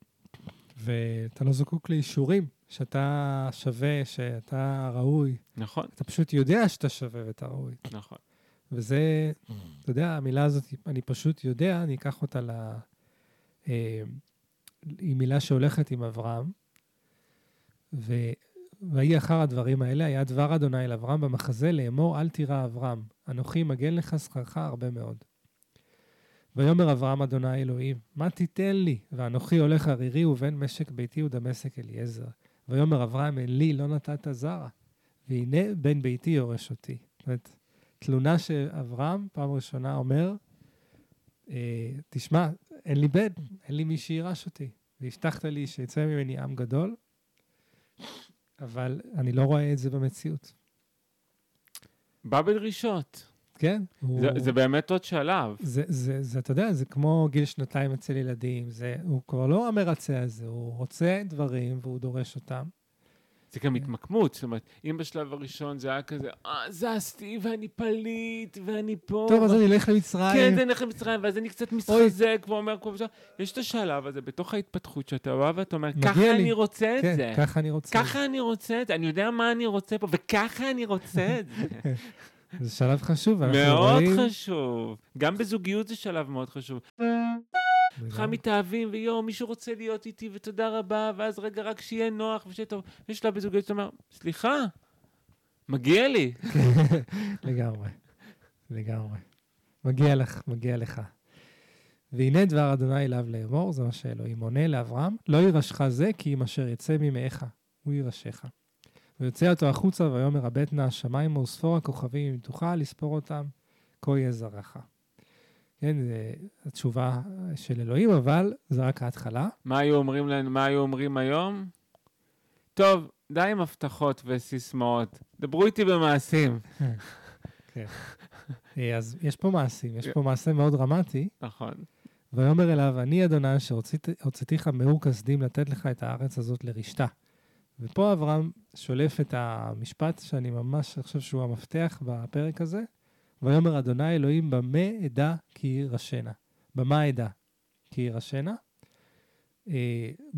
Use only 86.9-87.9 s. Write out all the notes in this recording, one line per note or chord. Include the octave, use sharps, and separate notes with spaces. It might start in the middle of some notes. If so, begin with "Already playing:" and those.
A#3
F#5